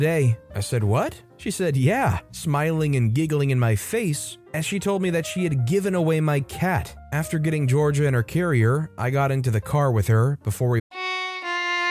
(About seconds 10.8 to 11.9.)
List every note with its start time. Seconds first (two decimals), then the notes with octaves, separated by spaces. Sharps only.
10.95 F#4
11.44 F4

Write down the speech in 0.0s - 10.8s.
day. I said, What? She said, Yeah, smiling and giggling in my face as she told me that she had given away my cat. After getting Georgia in her carrier, I got into the car with her before we